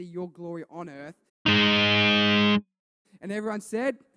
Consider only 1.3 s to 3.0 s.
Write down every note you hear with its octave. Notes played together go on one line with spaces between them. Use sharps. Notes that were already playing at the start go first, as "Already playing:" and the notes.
G#3 D#4